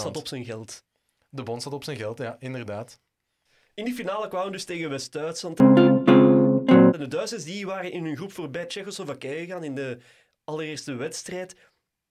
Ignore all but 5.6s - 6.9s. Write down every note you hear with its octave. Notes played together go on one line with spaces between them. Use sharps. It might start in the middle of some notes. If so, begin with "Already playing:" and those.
Already playing: C#3 G#3 C4
F4
C#3 G#3 C4 F4
A#2 F#3 C4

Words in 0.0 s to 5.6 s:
De bond zat op zijn geld. De bond zat op zijn geld, ja, inderdaad. In die finale kwamen dus tegen West-Duitsland.